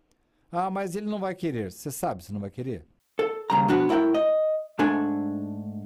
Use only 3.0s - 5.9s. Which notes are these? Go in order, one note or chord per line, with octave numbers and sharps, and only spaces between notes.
A4
D#2 C#3 G3 A#5
B2 F3 B3 D4 F#4 B4
A2 E4 A#4 F5 G5
D#5
G#2 A3 D4 A4 G#5